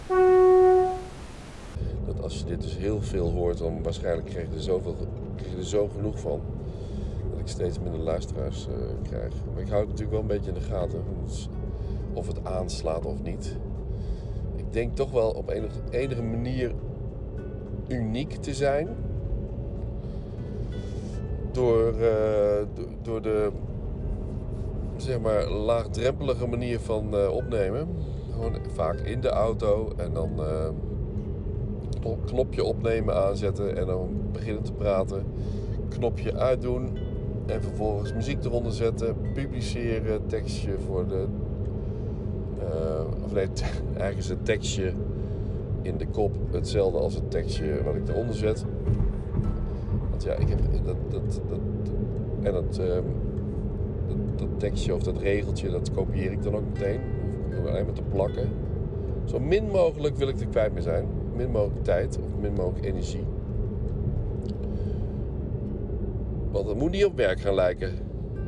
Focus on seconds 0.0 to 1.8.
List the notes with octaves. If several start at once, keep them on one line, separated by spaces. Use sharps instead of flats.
F#4